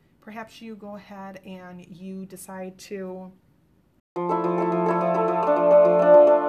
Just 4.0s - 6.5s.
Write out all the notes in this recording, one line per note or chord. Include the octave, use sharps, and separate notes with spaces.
F3
A3 E4 A4
F3
A3 E4 A4
F3
A3 E4 A4
F3
A3 E4 A4
F3
A3 D4
F3
A3 D4
F3
A3 D4
F3
A3 D4